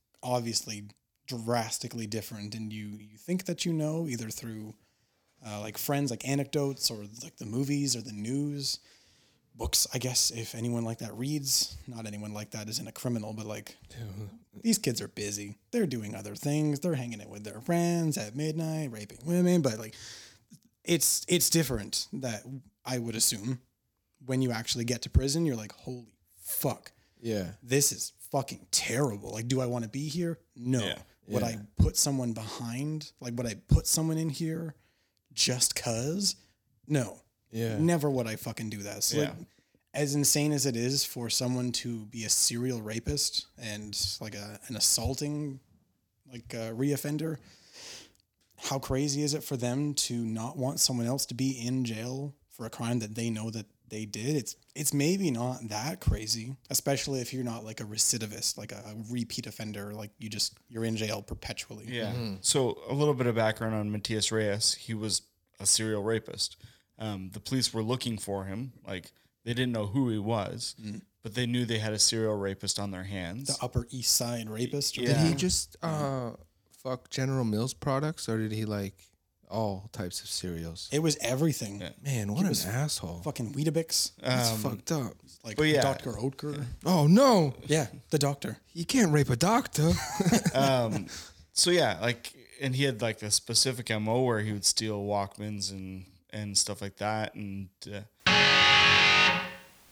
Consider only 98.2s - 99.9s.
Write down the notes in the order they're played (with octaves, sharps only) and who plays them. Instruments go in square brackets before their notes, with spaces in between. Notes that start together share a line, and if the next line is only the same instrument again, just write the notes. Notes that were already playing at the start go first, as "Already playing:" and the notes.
[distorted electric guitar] F#3 G#4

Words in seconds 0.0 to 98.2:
obviously drastically different, and you you think that you know either through uh, like friends, like anecdotes, or like the movies or the news, books. I guess if anyone like that reads, not anyone like that isn't a criminal, but like these kids are busy. They're doing other things. They're hanging out with their friends at midnight, raping women, but like it's it's different that I would assume when you actually get to prison, you're like, holy fuck, Yeah. this is fucking terrible. Like, do I want to be here? No. Yeah. Would I put someone behind? Like, would I put someone in here just cause? No. Yeah. Never would I fucking do that. So, like, as insane as it is for someone to be a serial rapist and like a, an assaulting, like a reoffender, how crazy is it for them to not want someone else to be in jail for a crime that they know that they did? It's it's maybe not that crazy, especially if you're not like a recidivist, like a, a repeat offender, like you just you're in jail perpetually. Yeah. So a little bit of background on Matias Reyes. He was a serial rapist. Um, the police were looking for him. Like they didn't know who he was, but they knew they had a serial rapist on their hands. The Upper East Side rapist. Yeah. Did he just uh fuck General Mills products or did he like all types of cereals. It was everything. Man, what an asshole. Fucking Weetabix, That's fucked up. like but yeah. Dr. Oetker. Oh no, Yeah, the doctor. you can't rape a doctor. so yeah, like, and he had like a specific mo where he would steal Walkmans and and stuff like that, and uh,